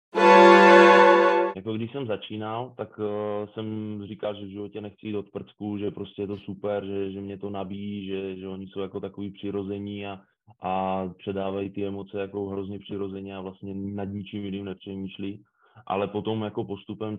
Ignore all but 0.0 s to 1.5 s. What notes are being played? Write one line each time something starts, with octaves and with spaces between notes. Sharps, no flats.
G3 F4 B4 C#5 A5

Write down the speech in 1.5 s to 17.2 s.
Jako když jsem začínal, tak uh, jsem říkal, že v životě nechci jít od prcku, že prostě je to super, že, že mě to nabíjí, že, že oni jsou jako takový přirození a, a předávají ty emoce jako hrozně přirozeně a vlastně nad ničím jiným nepřemýšlí. Ale potom jako postupem